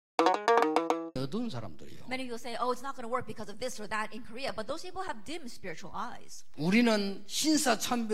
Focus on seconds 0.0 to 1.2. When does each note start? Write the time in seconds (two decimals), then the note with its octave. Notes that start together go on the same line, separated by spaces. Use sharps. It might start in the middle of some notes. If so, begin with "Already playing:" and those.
0.19 E3
0.26 F#3
0.34 G#3
0.48 A#3
0.57 C#3
0.62 D#3
0.76 E3
0.90 E3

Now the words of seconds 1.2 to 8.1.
어두운 사람들이요. Many will say, oh, it's not going to work because of this or that in Korea, but those people have dim spiritual eyes. 우리는 신사 참배